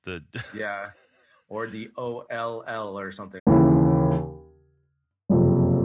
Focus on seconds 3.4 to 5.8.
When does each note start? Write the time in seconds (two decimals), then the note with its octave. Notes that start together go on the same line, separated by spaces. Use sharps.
3.47 D#2 C#3 E3
5.29 F#1 F2 C3